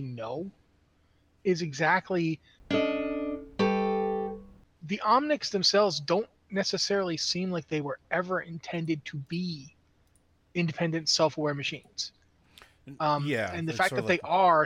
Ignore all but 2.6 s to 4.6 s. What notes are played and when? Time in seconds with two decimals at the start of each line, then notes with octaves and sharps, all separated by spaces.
2.71 C#4 D4 A4 D#5
3.59 G3 G4 A4 B4 C#6